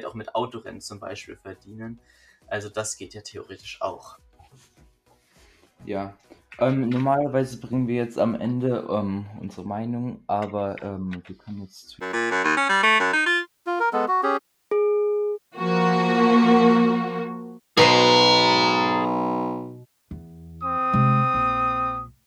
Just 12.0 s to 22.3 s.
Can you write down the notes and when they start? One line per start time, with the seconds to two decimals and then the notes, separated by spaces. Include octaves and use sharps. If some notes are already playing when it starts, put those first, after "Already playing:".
12.01 F#2
12.13 A#2
12.31 F#2
12.44 D#2
12.57 C#4
12.69 G3
12.83 A3
13.00 F#2
13.13 D#4
13.26 F4
13.67 F4
13.80 A#4
13.93 G#3 B3 A4
14.08 F#4
14.23 C#4 G4 G#4
14.71 G#4
15.57 F3 A#3 F#4
17.77 B1 B2 G#4 B4 C5 A#5
20.11 E2
20.63 C4 D#6
20.93 C3 G#3
21.34 A#1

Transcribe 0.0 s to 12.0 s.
auch mit Autorennen zum Beispiel verdienen. Also das geht ja theoretisch auch. Ja. Ähm, normalerweise bringen wir jetzt am Ende ähm, unsere Meinung, aber ähm, wir können jetzt zu